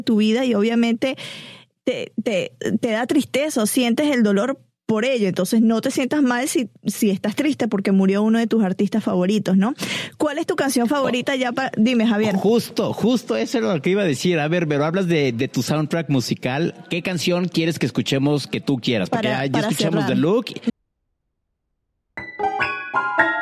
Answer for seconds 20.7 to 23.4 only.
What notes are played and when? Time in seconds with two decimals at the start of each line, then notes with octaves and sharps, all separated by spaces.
22.17 B6
22.39 G#4 G5
22.59 C#6 F#6 G#6 D7 D#7
22.94 G#5 B5 C6 F6
23.18 E5 F5 A5 F6 G#6 A#6